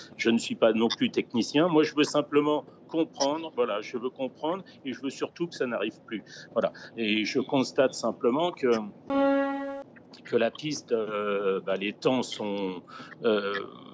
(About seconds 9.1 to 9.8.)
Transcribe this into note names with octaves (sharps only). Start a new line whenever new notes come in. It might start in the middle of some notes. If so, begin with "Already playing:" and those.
Already playing: C#4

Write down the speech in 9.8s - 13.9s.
que la piste, euh, bah, les temps sont, euh,